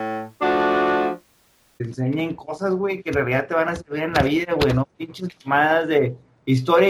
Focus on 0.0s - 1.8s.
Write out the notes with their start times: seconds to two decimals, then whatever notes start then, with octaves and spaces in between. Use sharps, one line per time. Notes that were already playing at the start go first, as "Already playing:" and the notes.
Already playing: A2
0.41 F3 A3 D4 F#4